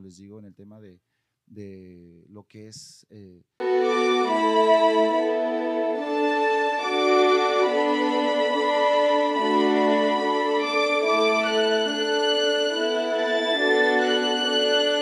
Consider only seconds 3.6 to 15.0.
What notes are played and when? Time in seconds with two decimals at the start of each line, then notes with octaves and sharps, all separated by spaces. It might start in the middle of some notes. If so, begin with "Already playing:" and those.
Already playing: B3 F#4 A4
3.86 D6
4.29 A3 E4 A4 B5
5.13 B3 E4 A4
5.98 D4 A4 A5
6.82 D4 F#4 A4 D6
7.67 B3 D4 A4 B5
8.52 D4 A4
9.36 A3 D4 F#4 A4 B5
9.79 B5
10.21 D4
10.26 A4
10.63 D6
11.06 A3 E4 A4 D6
11.48 F#6
11.90 D4 A4
12.75 B3 E4 A4
13.17 A6
13.59 B3 D4 F#4 A4
14.01 F#6
14.44 D4 A4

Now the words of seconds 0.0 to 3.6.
les digo, en el tema de, de lo que es eh,